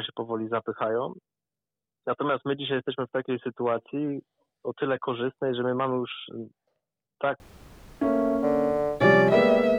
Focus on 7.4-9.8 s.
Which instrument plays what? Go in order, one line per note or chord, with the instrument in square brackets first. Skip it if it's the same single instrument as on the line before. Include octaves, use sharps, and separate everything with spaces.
[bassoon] A3 [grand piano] A#3 C#4
[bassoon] D3
[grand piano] C3 F3 G3 [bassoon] C#4 [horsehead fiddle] D5
[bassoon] G3 [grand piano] G#3 A#3 B3 [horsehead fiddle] E5